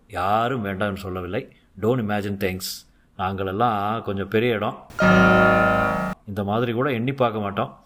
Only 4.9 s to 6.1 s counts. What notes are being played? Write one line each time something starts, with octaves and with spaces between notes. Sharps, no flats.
G#1 F#3 D#5 F6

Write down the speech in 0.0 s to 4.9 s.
யாரும் வேண்டாம்னு சொல்லவில்லை. டோன்ட் இமேஜின் தேங்க்ஸ் நாங்களெல்லாம் கொஞ்சம் பெரிய இடம்.